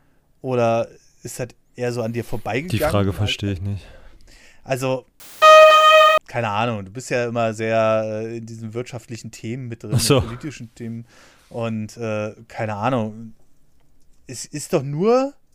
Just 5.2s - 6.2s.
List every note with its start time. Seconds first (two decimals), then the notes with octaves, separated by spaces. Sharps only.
5.42 D#5
5.71 D#5